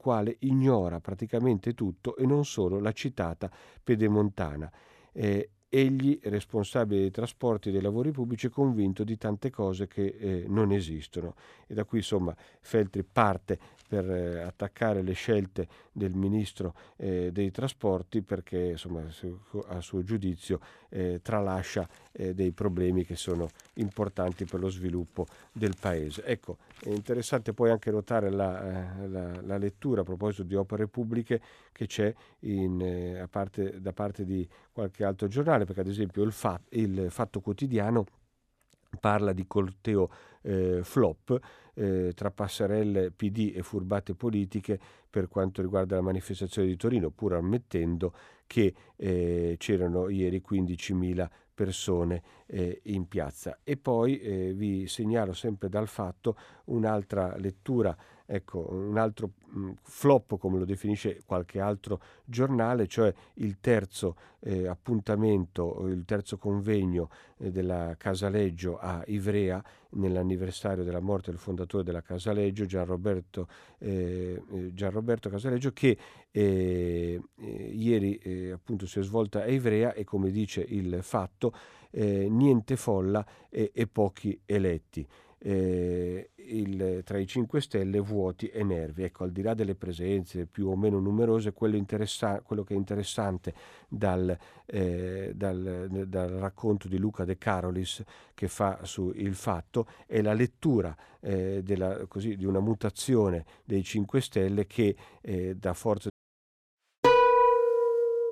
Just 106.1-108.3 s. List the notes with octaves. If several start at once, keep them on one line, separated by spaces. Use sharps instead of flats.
A#4 B4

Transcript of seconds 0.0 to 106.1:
quale ignora praticamente tutto e non solo la citata pedemontana. Eh, egli, responsabile dei trasporti e dei lavori pubblici, è convinto di tante cose che eh, non esistono. E da qui insomma Feltri parte per eh, attaccare le scelte del ministro eh, dei trasporti perché insomma, a suo giudizio eh, tralascia eh, dei problemi che sono importanti per lo sviluppo del paese. Ecco, è interessante poi anche notare la, eh, la, la lettura a proposito di opere pubbliche che c'è in, parte, da parte di qualche altro giornale perché ad esempio il, fat, il Fatto Quotidiano parla di corteo eh, flop eh, tra passerelle PD e furbate politiche per quanto riguarda la manifestazione di Torino, pur ammettendo che eh, c'erano ieri 15.000 persone eh, in piazza. E poi eh, vi segnalo sempre dal fatto un'altra lettura ecco, un altro mh, flop, come lo definisce qualche altro giornale, cioè il terzo eh, appuntamento, il terzo convegno eh, della Casaleggio a Ivrea nell'anniversario della morte del fondatore della Casaleggio, Gianroberto, eh, eh Gianroberto Casaleggio, che eh, eh, ieri appunto si è svolta a Ivrea e come dice il fatto, niente folla e, e pochi eletti. Eh, il, tra i 5 Stelle vuoti e nervi. Ecco, al di là delle presenze più o meno numerose, quello, quello che è interessante dal, eh, dal, dal, racconto di Luca De Carolis che fa su Il Fatto è la lettura eh, della, così, di una mutazione dei 5 Stelle che eh, da forza